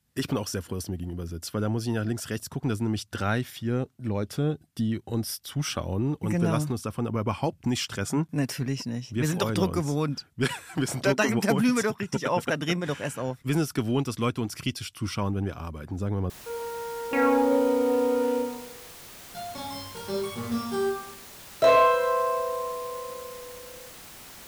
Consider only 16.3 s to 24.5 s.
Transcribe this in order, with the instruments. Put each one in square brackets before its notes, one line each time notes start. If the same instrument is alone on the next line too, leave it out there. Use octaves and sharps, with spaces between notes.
[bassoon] A#4
[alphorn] B3 [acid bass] C#4
[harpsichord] F5
C#4
C6
A#4
G3
C#6
A#2
A#3
G4
[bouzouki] B4 C5 E5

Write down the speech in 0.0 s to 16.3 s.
Ich bin auch sehr froh, dass du mir gegenüber sitzt, weil da muss ich nach links, rechts gucken. Da sind nämlich drei, vier Leute, die uns zuschauen und wir Genau. lassen uns davon aber überhaupt nicht stressen. Natürlich nicht. Wir Wir, sind doch Druck uns. gewohnt. Wir, wir sind Da, Druck da, da gewohnt. blühen wir doch richtig auf, da drehen wir doch erst auf. Wir sind es gewohnt, dass Leute uns kritisch zuschauen, wenn wir arbeiten, sagen wir mal